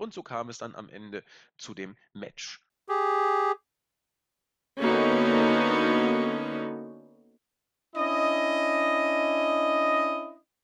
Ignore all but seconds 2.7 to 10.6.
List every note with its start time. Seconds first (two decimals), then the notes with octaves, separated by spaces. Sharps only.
2.89 G4 G#4
4.81 D3 A#3 B3 C#4 D#4 F#4
7.96 C#4 D4 E4 D#5